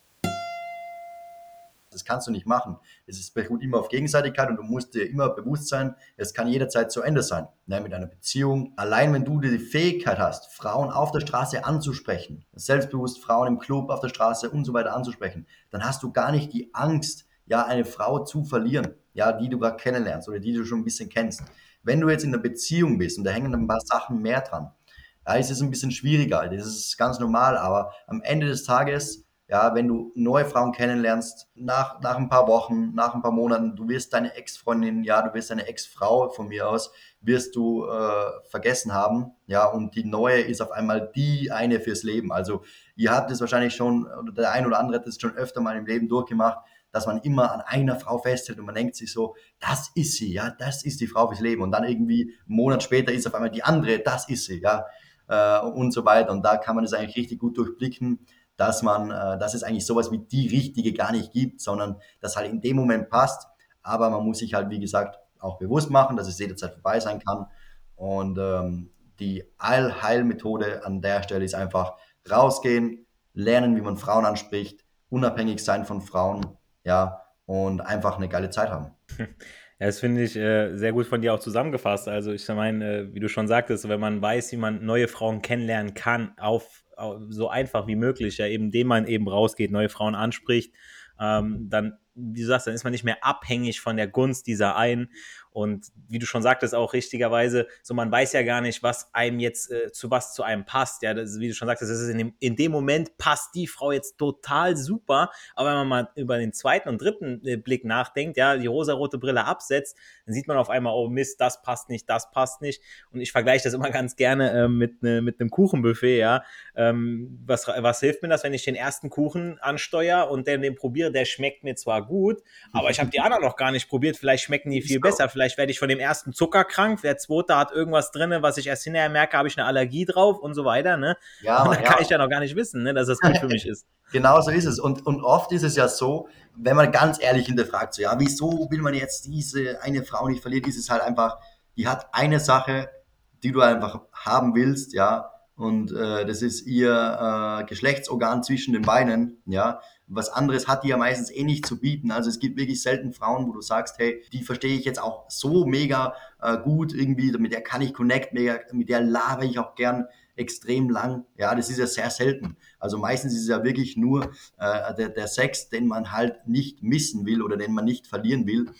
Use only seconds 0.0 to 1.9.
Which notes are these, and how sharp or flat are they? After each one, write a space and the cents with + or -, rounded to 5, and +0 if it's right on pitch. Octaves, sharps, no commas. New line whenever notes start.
F5 -25